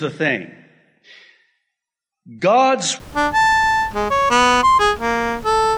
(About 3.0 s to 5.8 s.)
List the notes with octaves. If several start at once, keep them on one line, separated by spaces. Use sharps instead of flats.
D4
A5
G#3
C#5
B3
C6
G#4
A#3
A4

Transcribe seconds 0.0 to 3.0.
the thing. God's